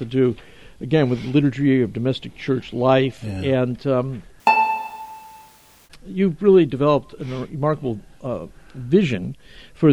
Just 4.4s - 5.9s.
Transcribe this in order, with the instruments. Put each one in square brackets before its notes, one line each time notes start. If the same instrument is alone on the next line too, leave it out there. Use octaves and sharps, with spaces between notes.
[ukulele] A5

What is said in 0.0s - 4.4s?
do, again, with the liturgy of domestic church life, Yeah. and um,